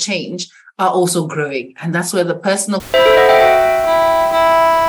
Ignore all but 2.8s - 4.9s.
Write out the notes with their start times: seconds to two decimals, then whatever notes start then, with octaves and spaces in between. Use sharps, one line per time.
2.94 E4 C5 E5
3.05 A4 C5
3.17 D#5 F#5
3.29 E5 G5
3.40 F#4 E5 G5
3.86 E4
4.32 E4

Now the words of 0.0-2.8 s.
change are also growing. And that's where the personal